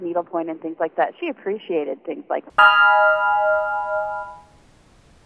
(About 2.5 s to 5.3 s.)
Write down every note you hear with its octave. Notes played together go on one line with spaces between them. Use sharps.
D#5 G#5 B5 F6